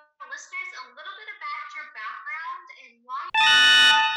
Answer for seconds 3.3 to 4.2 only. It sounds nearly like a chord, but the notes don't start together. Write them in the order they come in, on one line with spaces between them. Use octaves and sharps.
A5 A6 D#6 A#6 F#6